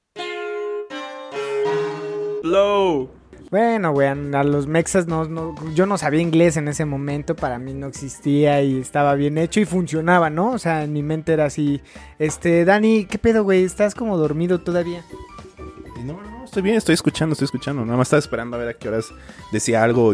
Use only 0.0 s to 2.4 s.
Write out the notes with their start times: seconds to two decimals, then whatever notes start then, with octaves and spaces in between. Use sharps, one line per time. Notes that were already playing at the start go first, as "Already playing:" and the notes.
0.16 G#3 F4
0.90 C4 D4
1.32 C#3 A3 G#4
1.65 D3 D#3 G#3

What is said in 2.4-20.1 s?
blow. Bueno, güey, a los mexas no, no- yo no sabía inglés en ese momento, para mí no existía y estaba bien hecho y funcionaba, ¿no? O sea, en mi mente era así. Este, Dani, ¿qué pedo, güey? ¿Estás como dormido todavía? No, no, estoy bien, estoy escuchando, estoy escuchando. Nada más estaba esperando a ver a qué horas decía algo